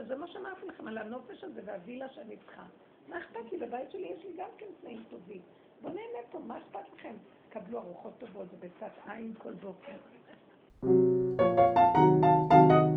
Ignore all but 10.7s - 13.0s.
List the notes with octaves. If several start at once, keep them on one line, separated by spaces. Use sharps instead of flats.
C3 F#3
A#2 F3 C#5
C#5 F5
F5 A5
C3 D#3 F#3 F#5 A#5
F5 A5
C3 D#3 F#3 F5 A5
D#5 F#5